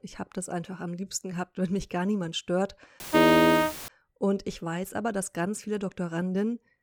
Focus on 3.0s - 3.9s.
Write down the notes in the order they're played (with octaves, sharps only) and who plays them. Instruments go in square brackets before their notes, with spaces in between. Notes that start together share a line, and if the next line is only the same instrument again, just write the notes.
[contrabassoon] E2 [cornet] D#4